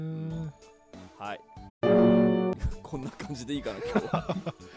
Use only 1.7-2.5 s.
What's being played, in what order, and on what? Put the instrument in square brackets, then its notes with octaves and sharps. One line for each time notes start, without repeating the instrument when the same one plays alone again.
[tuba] A#2 [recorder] F#3 [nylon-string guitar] F4 F#4 G#4 [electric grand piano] D5